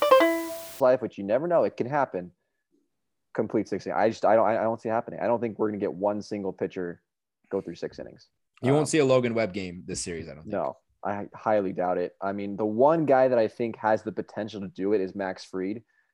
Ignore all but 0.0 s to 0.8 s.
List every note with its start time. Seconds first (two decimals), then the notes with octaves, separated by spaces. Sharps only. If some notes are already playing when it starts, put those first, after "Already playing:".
0.02 D5
0.11 C5
0.20 E4